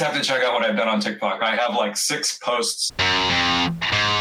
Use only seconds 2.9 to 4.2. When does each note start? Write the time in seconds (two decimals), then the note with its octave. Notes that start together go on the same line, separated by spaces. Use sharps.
3.00 F#2
3.30 F2
3.93 G#2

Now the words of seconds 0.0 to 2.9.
have to check out what I've done on TikTok. I have like six posts